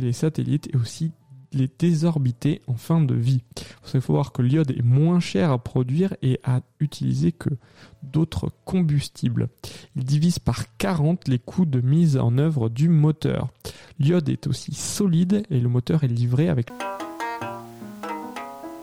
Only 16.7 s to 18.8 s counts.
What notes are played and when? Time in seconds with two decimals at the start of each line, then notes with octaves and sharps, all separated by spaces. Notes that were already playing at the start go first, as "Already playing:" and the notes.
Already playing: B3
16.80 G3
17.00 G#3 E4
17.20 A#3
17.41 A#2 G3
17.81 G#3
18.03 E3
18.09 D#3
18.22 B3
18.36 C#3
18.63 E4